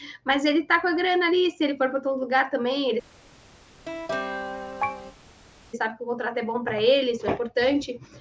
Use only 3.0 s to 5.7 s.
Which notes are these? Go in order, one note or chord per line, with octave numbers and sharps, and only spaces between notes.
E4
G3 C4 E5
G#5 C#6 D7